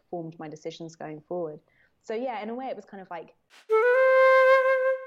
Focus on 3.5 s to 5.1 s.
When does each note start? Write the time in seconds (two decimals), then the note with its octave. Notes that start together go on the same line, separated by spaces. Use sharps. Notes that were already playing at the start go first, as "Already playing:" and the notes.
3.70 A4
3.83 B4
3.95 C5